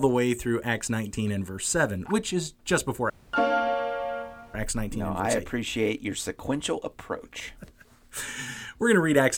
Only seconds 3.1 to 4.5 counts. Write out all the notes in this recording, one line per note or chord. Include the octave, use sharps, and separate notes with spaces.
A#3 C#5 A5 F6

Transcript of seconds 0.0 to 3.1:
the way through Acts 19 and verse 7, which is just before